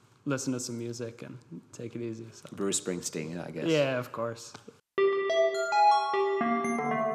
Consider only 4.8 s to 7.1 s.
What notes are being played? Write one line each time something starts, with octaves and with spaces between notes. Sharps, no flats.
G4
G4
E5
F6
G#5
C#6
G4
A#3
C7
D3
A3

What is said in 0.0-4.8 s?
listen to some music and take it easy. So. Bruce Springsteen, I guess. Yeah, of course.